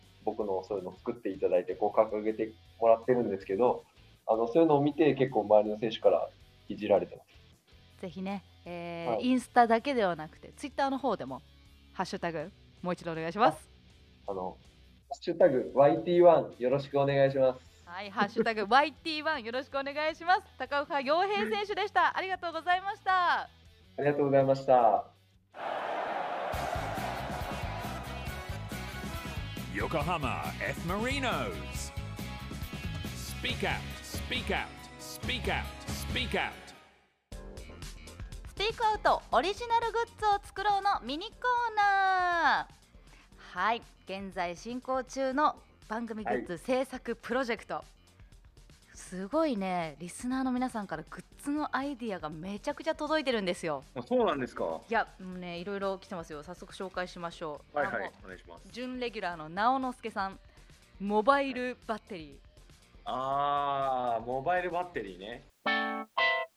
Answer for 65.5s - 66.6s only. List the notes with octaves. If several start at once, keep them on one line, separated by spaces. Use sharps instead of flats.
A3 C#4 A4 D5 F#5 G5
B4 C5 E5 F5 A#5 C6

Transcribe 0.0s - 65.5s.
僕のそういうのを作っていただいて、こう掲げてもらってるんですけど、あの、そういうのを見て結構周りの選手からいじられてます。ぜひね、えーはいインスタだけではなくてツイッターの方でもハッシュタグもう一度お願いしますあの、ハッシュタグ YT1 よろしくお願いします。はいハッシュタグ YT1 よろしくお願いします高岡洋平選手でしたありがとうございましたあ りがとうございました。Yokohama F. Marinos. Speak out, speak out, speak out, speak out. スピークアウトオリジナルグッズを作ろうのミニコーナー。はい現在進行中の番組グッズ制作プロジェクト、すごいねリスナーの皆さんからグッズのアイディアがめちゃくちゃ届いてるんですよ。あそうなんですか？はいやもうねいろいろ来てますよ。早速紹介しましょう。いあもうお願いします準レギュラーの直之助さん。モバイルバッテリあーモバイルバッテリーね。